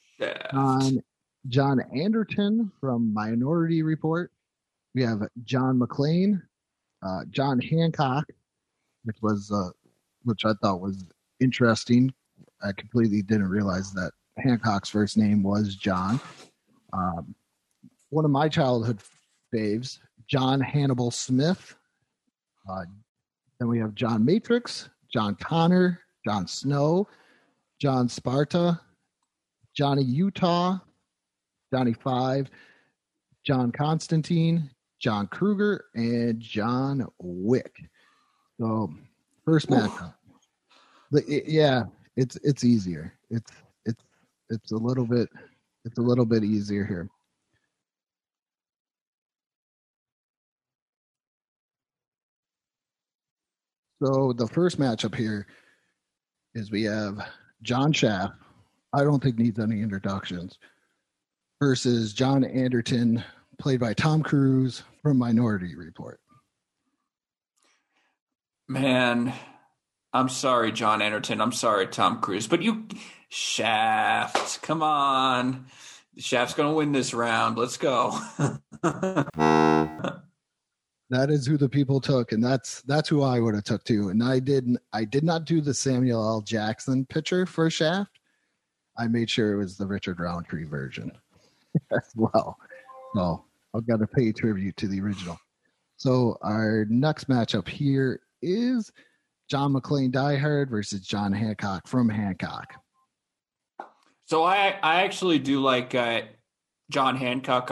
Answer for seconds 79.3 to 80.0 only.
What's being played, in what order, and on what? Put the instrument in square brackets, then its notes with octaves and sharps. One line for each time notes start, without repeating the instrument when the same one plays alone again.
[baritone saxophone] D#2